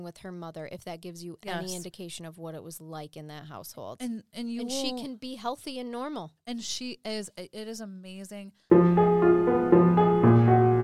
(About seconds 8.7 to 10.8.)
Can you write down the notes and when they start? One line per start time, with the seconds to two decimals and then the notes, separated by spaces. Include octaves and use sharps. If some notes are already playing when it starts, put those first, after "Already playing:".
8.71 F3
8.97 G#4
9.22 F4
9.47 B3
9.72 F3
9.97 G#4
10.23 A#2
10.48 F#4